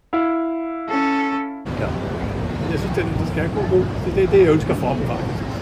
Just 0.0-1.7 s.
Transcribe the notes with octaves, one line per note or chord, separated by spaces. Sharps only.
E4 F5
C#4 A4